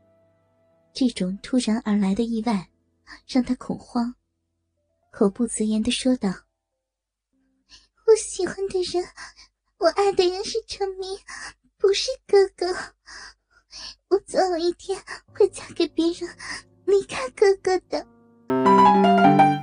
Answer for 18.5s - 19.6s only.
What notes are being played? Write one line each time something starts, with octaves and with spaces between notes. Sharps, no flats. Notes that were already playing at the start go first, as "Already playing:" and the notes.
Already playing: C3
G3 B5
B5
G#5
G3
F5
F5
D3 G5
G5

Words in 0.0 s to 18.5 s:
这种突然而来的意外，让他恐慌，口不择言的说道：“我喜欢的人，我爱的人是陈明。”不是哥哥，我总有一天会嫁给别人，离开哥哥的。